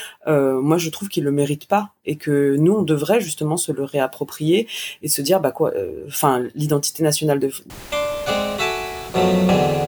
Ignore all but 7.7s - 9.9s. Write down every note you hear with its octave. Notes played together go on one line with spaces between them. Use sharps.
D4 C6 D6
G#3 C4 G#4 D5 F#5
F#4 A4 E5 G#5 A5 D6
F#2 B2 F3 F#3 A3
E2 B2 D3 C4 G#5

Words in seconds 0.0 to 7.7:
euh, moi je trouve qu'il le mérite pas et que nous on devrait justement se le réapproprier et se dire bah quoi euh, enfin l'identité nationale de,